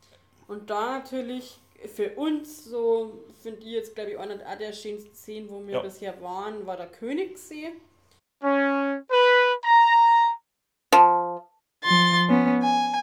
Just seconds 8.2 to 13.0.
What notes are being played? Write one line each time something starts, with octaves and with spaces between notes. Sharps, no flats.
C#4
B4
A#5
F3
F3 C6 A6
B3 C#4
G#5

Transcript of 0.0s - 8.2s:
Und da natürlich für uns, so finde ich jetzt, glaube ich, einer auch der schönsten Szenen, wo wir Ja. bisher waren, war der Königssee.